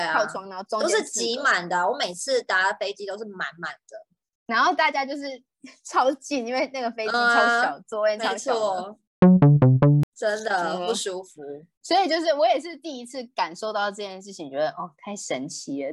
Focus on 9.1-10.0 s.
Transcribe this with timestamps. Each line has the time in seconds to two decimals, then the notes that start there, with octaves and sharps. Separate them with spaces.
9.22 F#3
9.42 D3
9.62 C3
9.82 D3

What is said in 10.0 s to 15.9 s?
真的不舒服。所以就是我也是第一次感受到这件事情，觉得哦，太神奇了！